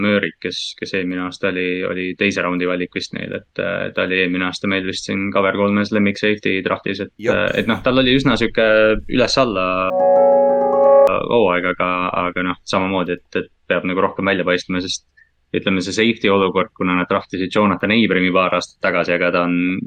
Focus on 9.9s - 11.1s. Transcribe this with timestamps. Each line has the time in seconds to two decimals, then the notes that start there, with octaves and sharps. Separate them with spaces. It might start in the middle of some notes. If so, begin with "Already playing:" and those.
Already playing: B2 F#3
9.99 G#4
10.16 A4
10.32 G#4
10.49 G4
10.61 G#4
10.73 C#5
10.84 D5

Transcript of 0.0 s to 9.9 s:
Möörik, kes, kes eelmine aasta oli, oli teise raundi valik vist neil, et äh, ta oli eelmine aasta meil vist siin cover kolmes lemmik safety draftis, et Jop., et noh, tal oli üsna sihuke üles-alla